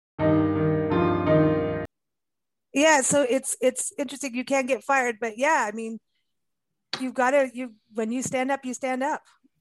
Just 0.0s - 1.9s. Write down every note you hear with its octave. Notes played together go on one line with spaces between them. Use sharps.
G2 D#3 D#4
D#3
G2 F3 F4
D#3 D#4